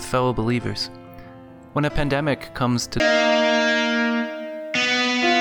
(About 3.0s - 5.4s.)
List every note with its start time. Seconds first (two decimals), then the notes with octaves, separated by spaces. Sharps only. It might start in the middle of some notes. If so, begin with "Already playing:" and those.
Already playing: A#3 D#4
4.75 B3
5.22 F4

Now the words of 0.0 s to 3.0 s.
fellow believers. When a pandemic comes to